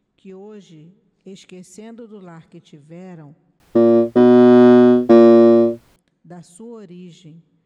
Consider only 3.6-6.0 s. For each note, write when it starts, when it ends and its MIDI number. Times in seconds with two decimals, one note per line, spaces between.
3.75 4.02 46
4.15 5.00 47
5.09 5.69 46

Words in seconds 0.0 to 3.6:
que hoje, esquecendo do lar que tiveram,